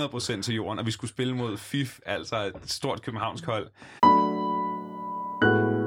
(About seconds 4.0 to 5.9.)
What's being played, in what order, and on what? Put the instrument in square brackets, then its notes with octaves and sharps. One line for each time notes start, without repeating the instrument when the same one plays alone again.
[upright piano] F#3 A3 D4 [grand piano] B5
[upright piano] A2 G#3 B3 F#4 [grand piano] F#6